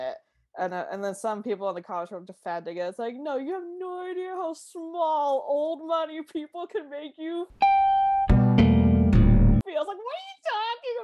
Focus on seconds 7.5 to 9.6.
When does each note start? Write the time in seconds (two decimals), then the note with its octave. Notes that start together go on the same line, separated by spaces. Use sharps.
7.62 G5
8.29 B2 G3
8.58 E2 A3 A#3
9.13 D#1 D2 A2